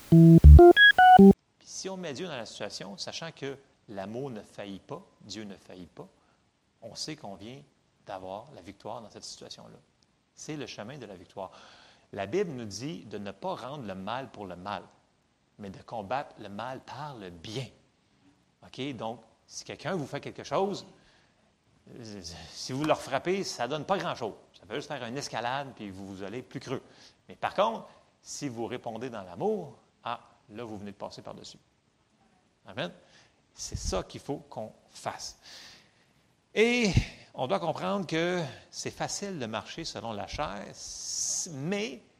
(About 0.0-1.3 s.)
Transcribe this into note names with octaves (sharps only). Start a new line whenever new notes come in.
E3
D2
F4
G#6
F#5
G3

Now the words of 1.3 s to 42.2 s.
Si on met Dieu dans la situation, sachant que l'amour ne faillit pas, Dieu ne faillit pas, on sait qu'on vient d'avoir la victoire dans cette situation-là. C'est le chemin de la victoire. La Bible nous dit de ne pas rendre le mal pour le mal, mais de combattre le mal par le bien. OK? Donc, si quelqu'un vous fait quelque chose, si vous leur frappez, ça ne donne pas grand-chose. Ça peut juste faire une escalade, puis vous, vous allez plus creux. Mais par contre, si vous répondez dans l'amour, ah, là, vous venez de passer par-dessus. Amen. C'est ça qu'il faut qu'on fasse. Et on doit comprendre que c'est facile de marcher selon la chair, mais